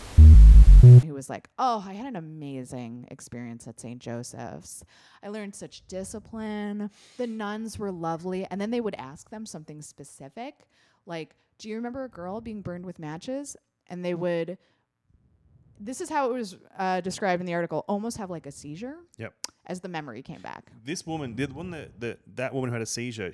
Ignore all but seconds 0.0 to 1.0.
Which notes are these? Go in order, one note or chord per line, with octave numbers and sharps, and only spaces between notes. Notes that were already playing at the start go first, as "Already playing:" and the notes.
D#2
G#1
G#1
F#1
B2